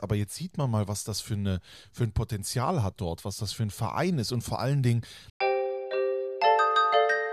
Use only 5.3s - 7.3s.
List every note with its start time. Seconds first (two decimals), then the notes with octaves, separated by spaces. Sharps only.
5.40 G4 C5 D#5 G5
5.91 G4 C5 D#5
6.42 A4 D5 F5 A5
6.59 D#6 G6
6.76 D#6 G6
6.92 A4 D5 F5
7.09 G6 A#6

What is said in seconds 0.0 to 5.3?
Aber jetzt sieht man mal, was das für, eine, für ein Potenzial hat dort, was das für ein Verein ist und vor allen Dingen,